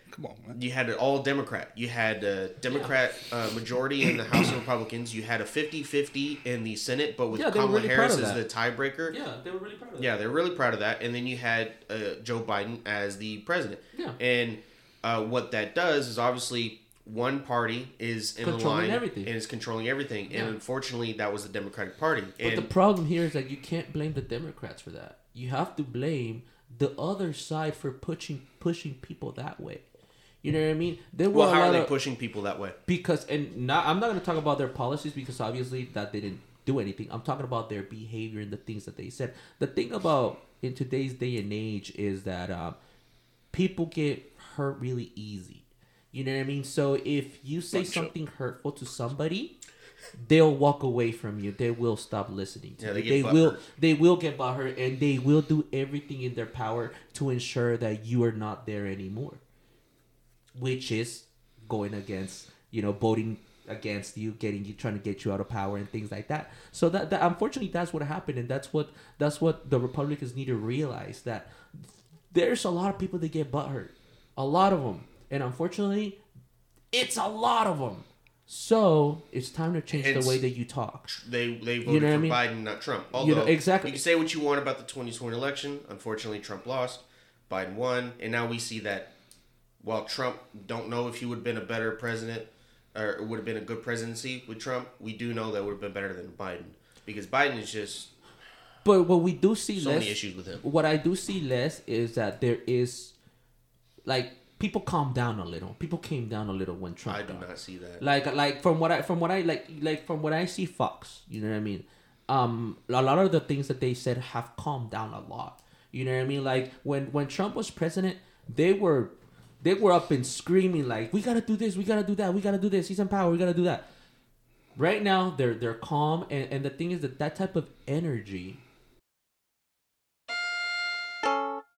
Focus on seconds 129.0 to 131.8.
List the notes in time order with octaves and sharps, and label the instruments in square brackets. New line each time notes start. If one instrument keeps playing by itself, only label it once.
[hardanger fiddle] F5
[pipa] C#4 A4